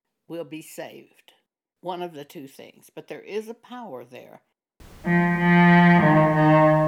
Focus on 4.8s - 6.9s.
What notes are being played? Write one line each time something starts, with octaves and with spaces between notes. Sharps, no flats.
F3
F3
D#3
D#3